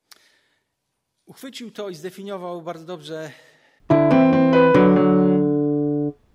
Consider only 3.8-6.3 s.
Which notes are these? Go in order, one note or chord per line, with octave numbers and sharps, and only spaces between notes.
D3 E4
E3 C4
C4
B4
D3 F#3
F#3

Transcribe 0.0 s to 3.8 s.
Uchwycił to i zdefiniował bardzo dobrze